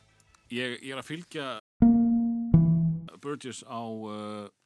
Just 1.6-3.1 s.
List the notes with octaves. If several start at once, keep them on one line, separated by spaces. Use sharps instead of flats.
A#3
E3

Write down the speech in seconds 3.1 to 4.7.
Burgess á uh,